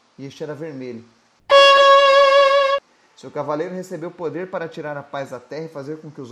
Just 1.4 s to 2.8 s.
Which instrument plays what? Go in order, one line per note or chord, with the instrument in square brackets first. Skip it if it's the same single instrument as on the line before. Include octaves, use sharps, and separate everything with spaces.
[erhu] C#5
C#5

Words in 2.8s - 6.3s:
Seu cavaleiro recebeu poder para tirar a paz da terra e fazer com que os